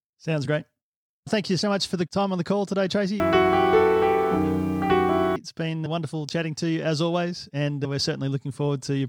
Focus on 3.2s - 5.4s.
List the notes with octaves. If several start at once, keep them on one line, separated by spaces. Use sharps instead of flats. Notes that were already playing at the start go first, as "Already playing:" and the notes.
Already playing: F#2 E3 E4 F#4
F#4
G4
A4
G4
F#2 D#3
G4
F#4
E4